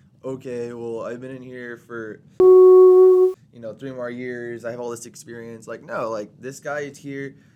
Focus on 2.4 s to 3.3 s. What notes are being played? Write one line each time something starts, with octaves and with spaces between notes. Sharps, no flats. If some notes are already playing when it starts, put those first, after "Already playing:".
Already playing: F#4